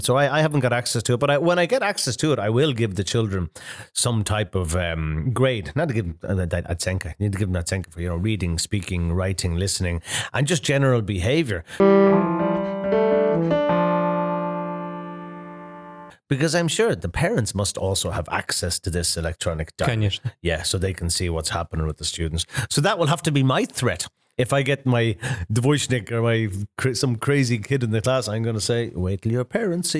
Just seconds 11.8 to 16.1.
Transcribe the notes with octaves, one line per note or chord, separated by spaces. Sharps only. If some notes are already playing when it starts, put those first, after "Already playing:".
Already playing: E3 G3
E3
F3
E3
G3
G3
A3
D4
E3
D4
F3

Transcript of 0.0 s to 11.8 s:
So I, I haven't got access to it, but I, when I get access to it, I will give the children some type of um, grade. Not to give uh, them a Atsenka, you need to give them Atsenka for you know reading, speaking, writing, listening, and just general behavior.